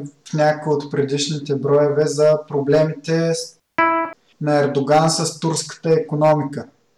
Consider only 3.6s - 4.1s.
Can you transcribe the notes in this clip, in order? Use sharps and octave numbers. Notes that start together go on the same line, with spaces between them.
E4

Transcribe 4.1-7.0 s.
на Ердоган с турската економика